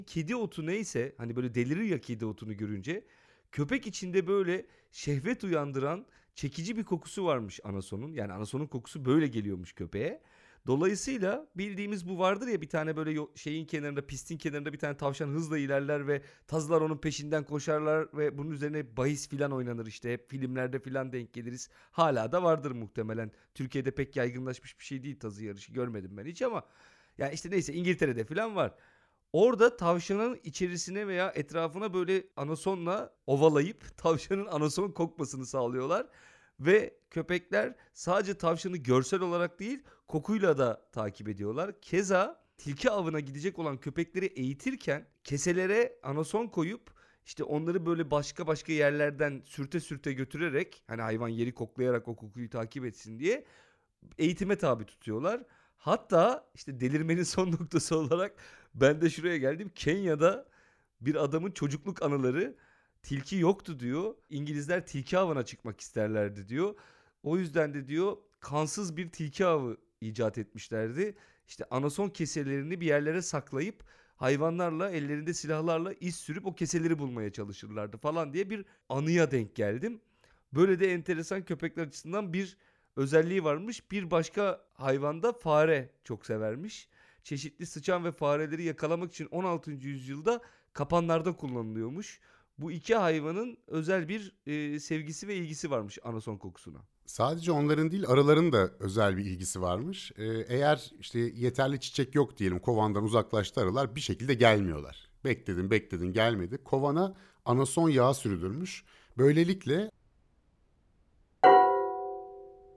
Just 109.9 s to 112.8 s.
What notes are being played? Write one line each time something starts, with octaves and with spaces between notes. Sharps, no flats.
F4 G4 B4 C5 F#5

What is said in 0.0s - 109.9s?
kedi otu neyse hani böyle delirir ya kedi otunu görünce köpek içinde böyle şehvet uyandıran çekici bir kokusu varmış anasonun. Yani anasonun kokusu böyle geliyormuş köpeğe. Dolayısıyla bildiğimiz bu vardır ya bir tane böyle şeyin kenarında pistin kenarında bir tane tavşan hızla ilerler ve tazlar onun peşinden koşarlar ve bunun üzerine bahis filan oynanır işte hep filmlerde filan denk geliriz. Hala da vardır muhtemelen. Türkiye'de pek yaygınlaşmış bir şey değil tazı yarışı görmedim ben hiç ama yani işte neyse İngiltere'de filan var. Orada tavşanın içerisine veya etrafına böyle anasonla ovalayıp tavşanın anason kokmasını sağlıyorlar. Ve köpekler sadece tavşanı görsel olarak değil kokuyla da takip ediyorlar. Keza tilki avına gidecek olan köpekleri eğitirken keselere anason koyup işte onları böyle başka başka yerlerden sürte sürte götürerek hani hayvan yeri koklayarak o kokuyu takip etsin diye eğitime tabi tutuyorlar. Hatta işte delirmenin son noktası olarak ben de şuraya geldim. Kenya'da bir adamın çocukluk anıları tilki yoktu diyor. İngilizler tilki avına çıkmak isterlerdi diyor. O yüzden de diyor kansız bir tilki avı icat etmişlerdi. İşte anason keselerini bir yerlere saklayıp hayvanlarla ellerinde silahlarla iz sürüp o keseleri bulmaya çalışırlardı falan diye bir anıya denk geldim. Böyle de enteresan köpekler açısından bir özelliği varmış. Bir başka hayvanda fare çok severmiş. Çeşitli sıçan ve fareleri yakalamak için 16. yüzyılda kapanlarda kullanılıyormuş. Bu iki hayvanın özel bir e, sevgisi ve ilgisi varmış anason kokusuna. Sadece onların değil arıların da özel bir ilgisi varmış. Ee, eğer işte yeterli çiçek yok diyelim kovandan uzaklaştı arılar bir şekilde gelmiyorlar. Bekledin bekledin gelmedi. Kovana anason yağı sürülürmüş. Böylelikle